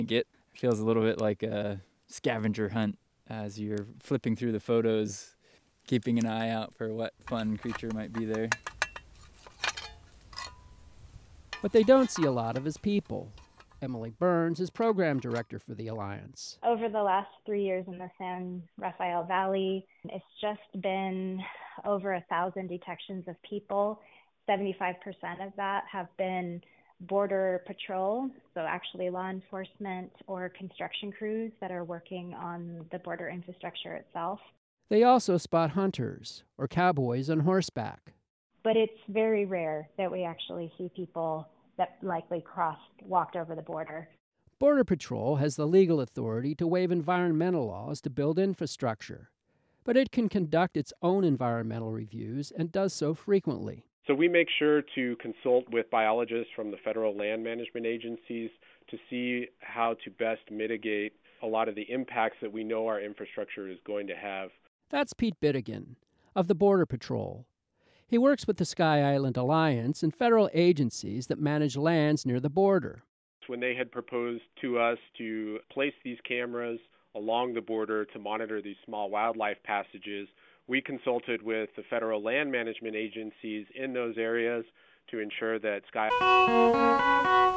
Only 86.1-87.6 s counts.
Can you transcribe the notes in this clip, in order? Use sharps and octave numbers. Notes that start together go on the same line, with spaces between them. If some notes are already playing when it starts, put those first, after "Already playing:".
Already playing: B4
F#4
A#3
C#4
B4
F#4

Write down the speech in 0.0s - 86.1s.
get. It feels a little bit like a scavenger hunt as you're flipping through the photos keeping an eye out for what fun creature might be there. What they don't see a lot of is people. Emily Burns is program director for the Alliance. Over the last three years in the San Rafael Valley, it's just been over a thousand detections of people. 75% of that have been border patrol, so actually law enforcement or construction crews that are working on the border infrastructure itself. They also spot hunters or cowboys on horseback. But it's very rare that we actually see people that likely crossed, walked over the border. Border Patrol has the legal authority to waive environmental laws to build infrastructure, but it can conduct its own environmental reviews and does so frequently. So we make sure to consult with biologists from the federal land management agencies to see how to best mitigate a lot of the impacts that we know our infrastructure is going to have that's Pete Bidegain of the Border Patrol. He works with the Sky Island Alliance and federal agencies that manage lands near the border. When they had proposed to us to place these cameras along the border to monitor these small wildlife passages, we consulted with the federal land management agencies in those areas to ensure that Sky